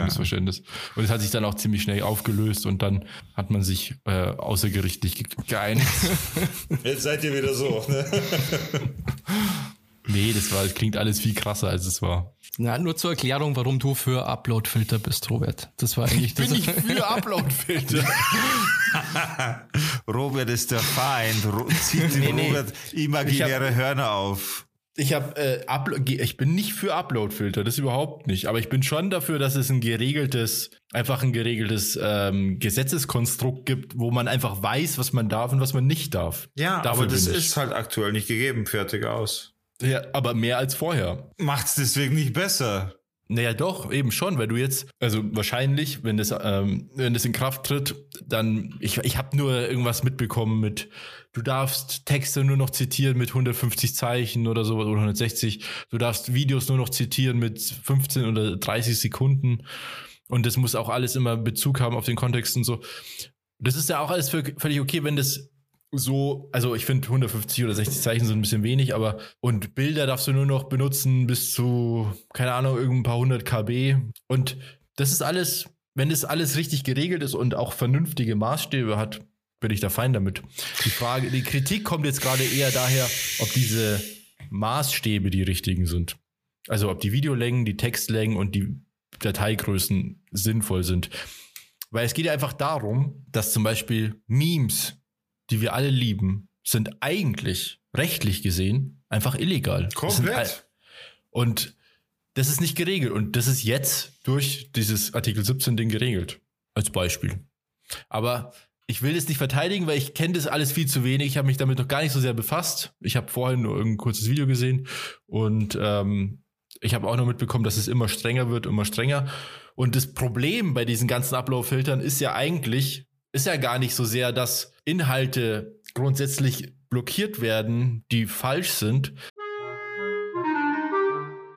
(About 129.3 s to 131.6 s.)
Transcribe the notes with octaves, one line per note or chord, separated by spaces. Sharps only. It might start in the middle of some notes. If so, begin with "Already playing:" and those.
G#4
B2
G3
B2 F4
D#4
D4
G#3 D#4
G4
D3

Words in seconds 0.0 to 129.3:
ein Missverständnis. Und es hat sich dann auch ziemlich schnell aufgelöst und dann hat man sich äh, außergerichtlich ge- geeinigt. Jetzt seid ihr wieder so. Ne? nee, das war, das klingt alles viel krasser, als es war. Na, nur zur Erklärung, warum du für Upload-Filter bist, Robert. Das war eigentlich das. für Uploadfilter. Robert ist der Feind. Ro zieht dem nee. Robert imaginäre Hörner auf. Ich habe äh, ich bin nicht für Uploadfilter, das überhaupt nicht. Aber ich bin schon dafür, dass es ein geregeltes, einfach ein geregeltes ähm, Gesetzeskonstrukt gibt, wo man einfach weiß, was man darf und was man nicht darf. Ja, Dafür aber das bin ich. ist halt aktuell nicht gegeben. Fertig aus. Ja, aber mehr als vorher. Macht's deswegen nicht besser. Naja, doch, eben schon, weil du jetzt, also wahrscheinlich, wenn das, ähm, wenn das in Kraft tritt, dann, ich, ich habe nur irgendwas mitbekommen mit, du darfst Texte nur noch zitieren mit 150 Zeichen oder so, oder 160, du darfst Videos nur noch zitieren mit 15 oder 30 Sekunden und das muss auch alles immer Bezug haben auf den Kontext und so. Das ist ja auch alles für, völlig okay, wenn das so, also ich finde 150 oder 60 Zeichen sind ein bisschen wenig, aber und Bilder darfst du nur noch benutzen bis zu, keine Ahnung, irgendein paar hundert KB. Und das ist alles, wenn das alles richtig geregelt ist und auch vernünftige Maßstäbe hat, bin ich da fein damit. Die Frage, die Kritik kommt jetzt gerade eher daher, ob diese Maßstäbe die richtigen sind. Also ob die Videolängen, die Textlängen und die Dateigrößen sinnvoll sind. Weil es geht ja einfach darum, dass zum Beispiel Memes, die wir alle lieben, sind eigentlich rechtlich gesehen einfach illegal. Komplett. Und das ist nicht geregelt. Und das ist jetzt durch dieses Artikel 17 Ding geregelt. Als Beispiel. Aber ich will das nicht verteidigen, weil ich kenne das alles viel zu wenig. Ich habe mich damit noch gar nicht so sehr befasst. Ich habe vorhin nur ein kurzes Video gesehen und ähm, ich habe auch noch mitbekommen, dass es immer strenger wird, immer strenger. Und das Problem bei diesen ganzen Upload-Filtern ist ja eigentlich, ist ja gar nicht so sehr, dass Inhalte grundsätzlich blockiert werden, die falsch sind,